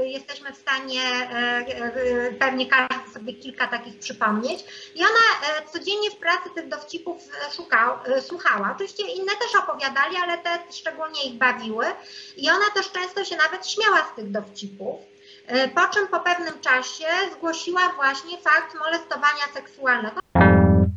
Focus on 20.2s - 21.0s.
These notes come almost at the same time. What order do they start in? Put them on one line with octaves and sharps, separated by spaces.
F2 G#2 G3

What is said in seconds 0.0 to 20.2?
jesteśmy w stanie pewnie każdy sobie kilka takich przypomnieć. I ona codziennie w pracy tych dowcipów szukał, słuchała. Oczywiście inne też opowiadali, ale te szczególnie ich bawiły. I ona też często się nawet śmiała z tych dowcipów. E, po czym po pewnym czasie zgłosiła właśnie fakt molestowania seksualnego.